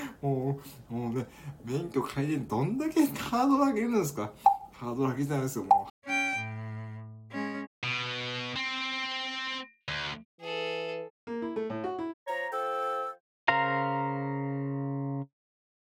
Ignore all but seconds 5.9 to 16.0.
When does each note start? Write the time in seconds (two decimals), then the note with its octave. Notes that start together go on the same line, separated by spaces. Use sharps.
6.05 C#4 G5
6.36 A2
7.32 G#3 C#4
7.83 B2
8.56 C4
9.88 D2
10.41 E3 G#4 A4
11.27 A#3
11.42 E4
11.56 A3
11.70 A2
11.84 F#4
11.99 E4
12.27 F3 C#5 A#5
12.52 F3 A4 G5 E6
13.48 C#3 A#4 C5 F5 A#5